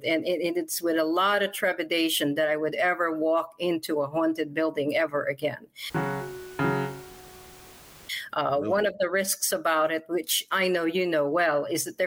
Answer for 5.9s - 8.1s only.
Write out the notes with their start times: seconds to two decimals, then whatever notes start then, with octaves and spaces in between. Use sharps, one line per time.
5.94 C#3 F#3 F#4
6.59 C#3
6.64 F#3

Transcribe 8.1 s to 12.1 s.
Uh, really? One of the risks about it, which I know you know well, is that there